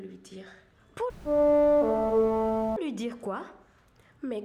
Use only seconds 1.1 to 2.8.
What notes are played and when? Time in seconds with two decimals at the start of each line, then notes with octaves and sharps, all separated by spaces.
1.27 D4
1.83 A3
2.12 A3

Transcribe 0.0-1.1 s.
lui dire. Pour